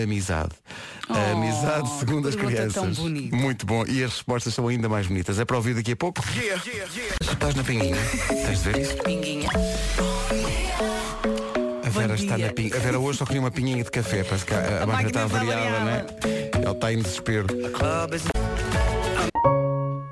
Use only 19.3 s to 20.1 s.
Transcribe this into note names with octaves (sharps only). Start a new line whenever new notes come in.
A#5
C#3 C#5 C#6